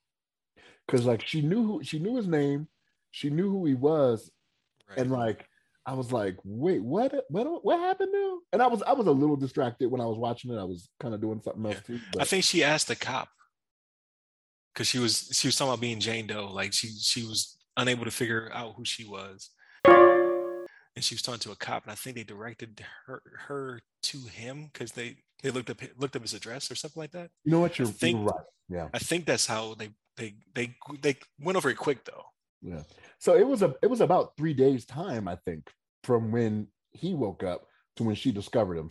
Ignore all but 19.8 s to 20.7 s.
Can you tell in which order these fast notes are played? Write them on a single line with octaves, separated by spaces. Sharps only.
C#5 F4 D5